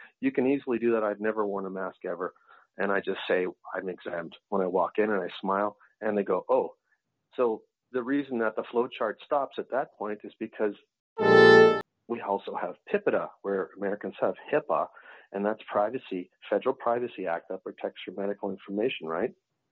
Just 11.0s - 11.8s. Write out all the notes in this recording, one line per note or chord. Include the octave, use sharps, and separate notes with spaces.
A#1 A#2 G#3 A#3 G4 A4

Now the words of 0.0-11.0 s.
you can easily do that. I've never worn a mask ever, and I just say I'm exempt when I walk in and I smile, and they go, "Oh." So the reason that the flow chart stops at that point is because